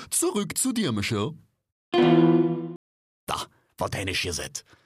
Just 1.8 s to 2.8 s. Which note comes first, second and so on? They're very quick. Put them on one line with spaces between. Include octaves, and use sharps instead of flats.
F4 B3 E3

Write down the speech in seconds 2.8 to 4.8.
Da, was ich gesagt?